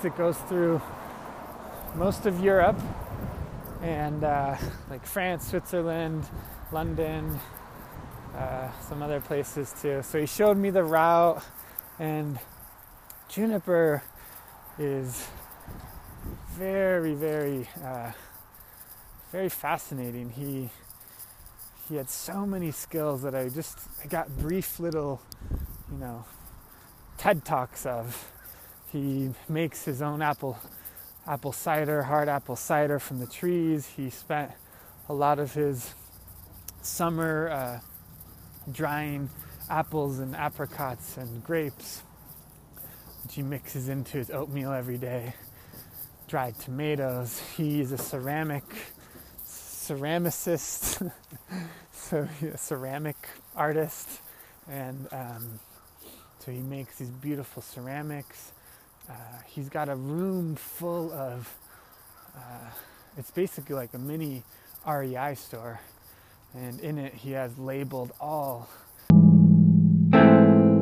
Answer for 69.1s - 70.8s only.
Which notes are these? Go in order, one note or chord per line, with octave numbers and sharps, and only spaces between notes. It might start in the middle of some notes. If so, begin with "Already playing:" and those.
Already playing: G#2 E3 G3
G#2 E3 A3 C4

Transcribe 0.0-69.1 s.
It goes through most of Europe and uh, like France, Switzerland, London, uh, some other places too. So he showed me the route, and Juniper is very, very, uh, very fascinating. He he had so many skills that I just I got brief little, you know, TED talks of. He makes his own apple apple cider, hard apple cider from the trees. He spent a lot of his summer uh, drying apples and apricots and grapes which he mixes into his oatmeal every day. Dried tomatoes. He's a ceramic ceramicist, so a ceramic artist, and um, so he makes these beautiful ceramics. Uh, he's got a room full of. Uh, it's basically like a mini REI store, and in it he has labeled all